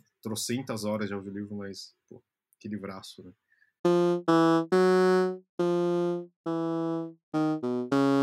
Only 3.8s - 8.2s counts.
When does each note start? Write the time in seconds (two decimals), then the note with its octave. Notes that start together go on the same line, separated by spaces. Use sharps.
3.84 F3
4.28 E3
4.72 F#3
5.59 F3
6.46 E3
7.34 D#3
7.63 B2
7.92 C#3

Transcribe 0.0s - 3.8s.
trocentas horas de audiolivro mas pô, que livraço né